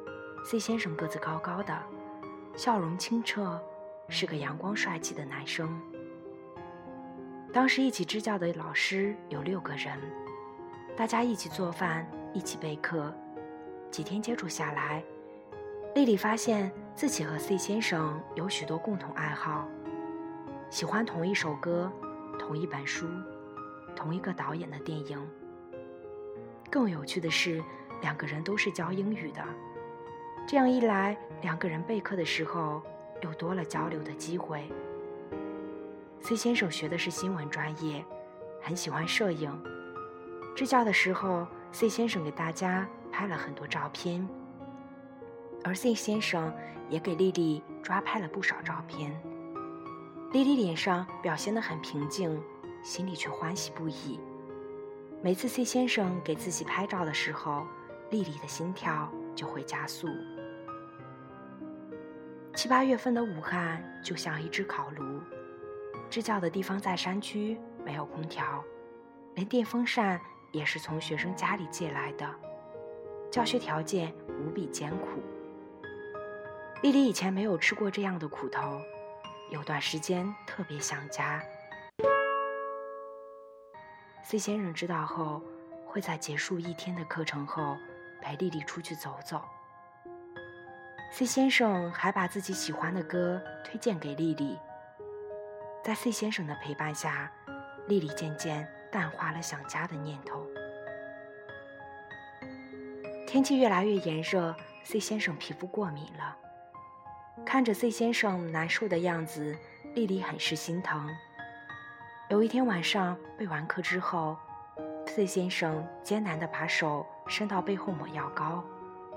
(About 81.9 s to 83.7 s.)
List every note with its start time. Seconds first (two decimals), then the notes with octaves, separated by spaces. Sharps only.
81.99 A4 C#5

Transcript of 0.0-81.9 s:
C 先生个子高高的，笑容清澈，是个阳光帅气的男生。当时一起支教的老师有六个人，大家一起做饭，一起备课。几天接触下来，丽丽发现自己和 C 先生有许多共同爱好，喜欢同一首歌、同一本书、同一个导演的电影。更有趣的是。两个人都是教英语的，这样一来，两个人备课的时候又多了交流的机会。C 先生学的是新闻专业，很喜欢摄影。支教的时候，C 先生给大家拍了很多照片，而 C 先生 也给丽丽抓拍了不少照片。丽丽脸上表现得很平静，心里却欢喜不已。每次 C 先生给自己拍照的时候，丽丽的心跳就会加速。七八月份的武汉就像一只烤炉，支教的地方在山区，没有空调，连电风扇也是从学生家里借来的，教学条件无比艰苦。丽丽以前没有吃过这样的苦头，有段时间特别想家。